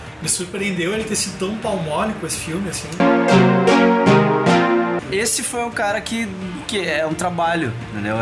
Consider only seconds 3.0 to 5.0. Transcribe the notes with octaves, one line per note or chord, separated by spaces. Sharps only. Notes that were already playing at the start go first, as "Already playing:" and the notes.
Already playing: F3 A#3 C#4 F4 C#5
C3 F#3 A#3 C5
F#3 A#3 C#4 A#4
C3 D#3 G#3
A#2 F3 C4 F4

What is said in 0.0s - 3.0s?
me surpreendeu ele ter sido tão com esse filme, assim.